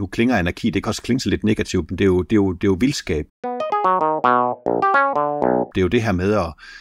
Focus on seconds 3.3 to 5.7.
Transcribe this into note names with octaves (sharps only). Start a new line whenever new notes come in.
B3
D#5
G#4
F#3
D#3
B2
A#1
G4
C#4
D3
B1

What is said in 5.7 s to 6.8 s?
Det er jo det her med at,